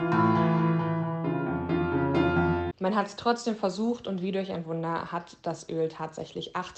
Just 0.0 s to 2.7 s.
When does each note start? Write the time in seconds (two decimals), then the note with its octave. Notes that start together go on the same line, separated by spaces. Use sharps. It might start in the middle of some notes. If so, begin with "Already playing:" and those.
Already playing: E3 F4
0.12 A2
0.35 E3
0.57 E3
0.79 E3
1.02 E3
1.24 C#3 F4
1.46 F2
1.69 F2 F4
1.92 C#3
2.14 F2 F4
2.36 F2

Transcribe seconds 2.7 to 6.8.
Man hat es trotzdem versucht und wie durch ein Wunder hat das Öl tatsächlich acht